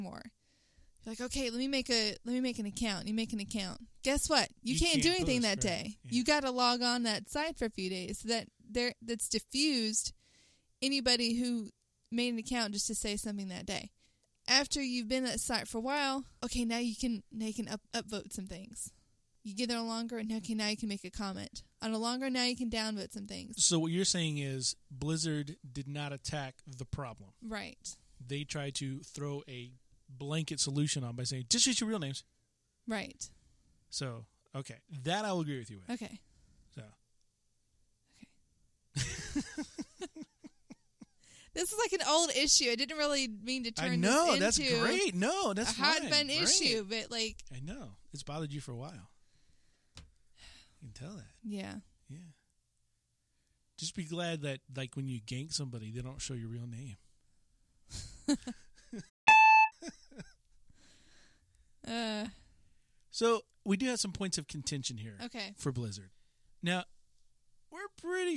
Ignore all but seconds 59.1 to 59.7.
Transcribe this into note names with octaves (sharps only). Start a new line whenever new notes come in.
A5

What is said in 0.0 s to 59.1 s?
war. You're like, okay, let me make a let me make an account. You make an account. Guess what? You, You can't, can't do anything that day. Yeah. You got to log on that site for a few days. So that there that's diffused anybody who made an account just to say something that day. After you've been at the site for a while, okay, now you can now you can up upvote some things. You get there longer, and okay, now you can make a comment. On a longer, now you can downvote some things. So what you're saying is Blizzard did not attack the problem. Right, They tried to throw a blanket solution on by saying just use your real names. right, So okay, that I will agree with you with. okay. So Okay. This is like an old issue. I didn't really mean to turn I know this that's great. No, that's a hot fine. button Great. issue, but like, I know it's bothered you for a while. You can tell that. yeah, Yeah. Just be glad that, like, when you gank somebody, they don't show your real name.